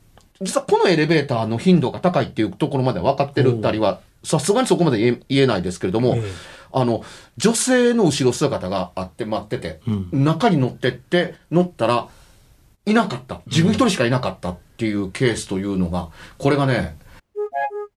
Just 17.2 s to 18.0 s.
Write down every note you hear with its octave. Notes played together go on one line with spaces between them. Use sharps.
G#4
C#5 F5 G#5
G#4